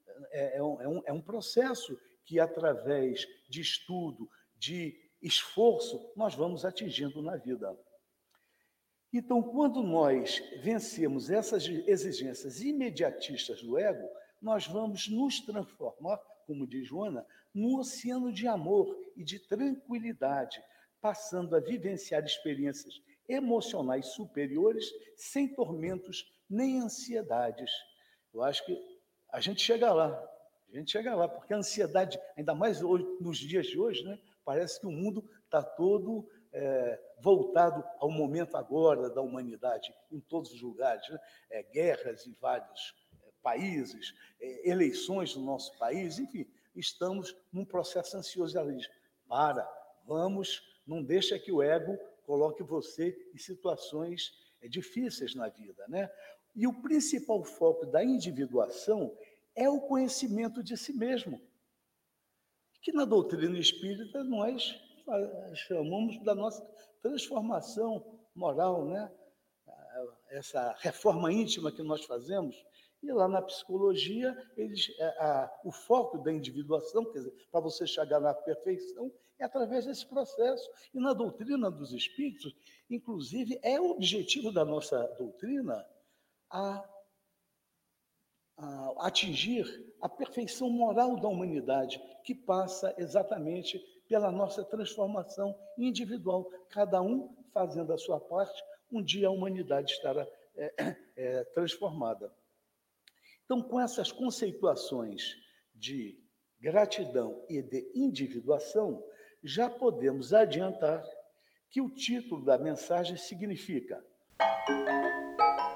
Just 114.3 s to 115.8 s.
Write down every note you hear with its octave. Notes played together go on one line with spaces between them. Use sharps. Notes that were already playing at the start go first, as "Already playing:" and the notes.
C#5 E5 G5 A5 C6 D6
C#4 G#4 C6
D#5 F5 B5
F4 D#5
A#4 F5 G#5
C#5 B5